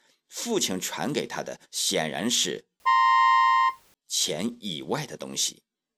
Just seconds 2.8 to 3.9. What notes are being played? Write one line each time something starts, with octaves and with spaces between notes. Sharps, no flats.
A#5 C6